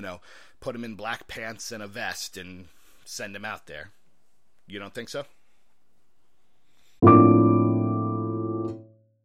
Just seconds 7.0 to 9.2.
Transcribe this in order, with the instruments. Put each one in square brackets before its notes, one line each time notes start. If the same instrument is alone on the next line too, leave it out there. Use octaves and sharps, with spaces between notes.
[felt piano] A2 F3 A#3 C4 D4 D6